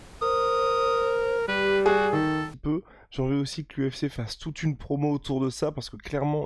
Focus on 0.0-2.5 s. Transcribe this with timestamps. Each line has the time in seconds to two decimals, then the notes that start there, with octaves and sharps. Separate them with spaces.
0.22 A#4 C5 D#6
1.48 G3 G4 B4
1.86 F#4 G#4
2.13 D#3 A4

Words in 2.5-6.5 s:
peu. J'ai envie aussi que l'UFC fasse toute une promo autour de ça, parce que clairement,